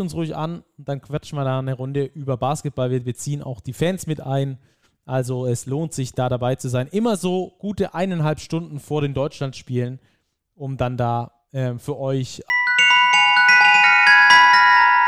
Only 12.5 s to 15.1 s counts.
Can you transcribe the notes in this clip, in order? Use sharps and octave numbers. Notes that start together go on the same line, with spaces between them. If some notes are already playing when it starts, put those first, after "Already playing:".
Already playing: B5 B6
F#6
C#7 F7
B5
G#5 C#7 F7
F#6
B6 D#7
G#5 F7
D#7
F6 A#6 C#7
B5 G#6
B5 G#6 B6
F6 A#6
A#5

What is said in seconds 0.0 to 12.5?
uns ruhig an und dann quatschen wir da eine Runde über Basketball. Wir, wir ziehen auch die Fans mit ein. Also es lohnt sich, da dabei zu sein. Immer so gute eineinhalb Stunden vor den Deutschlandspielen, um dann da äh, für euch